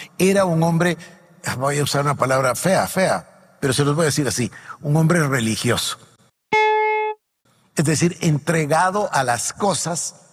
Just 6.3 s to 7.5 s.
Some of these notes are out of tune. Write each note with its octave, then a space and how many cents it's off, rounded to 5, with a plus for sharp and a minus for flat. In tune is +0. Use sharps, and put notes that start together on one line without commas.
A4 -40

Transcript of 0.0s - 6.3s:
era un hombre, voy a usar una palabra fea, fea, pero se los voy a decir así, un hombre religioso.